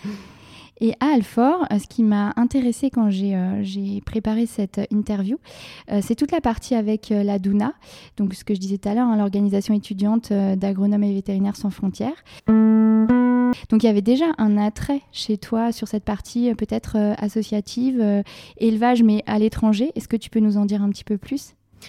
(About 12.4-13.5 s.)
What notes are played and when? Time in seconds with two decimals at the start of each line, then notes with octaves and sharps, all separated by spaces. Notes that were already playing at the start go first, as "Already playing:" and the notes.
12.48 A3
13.09 B3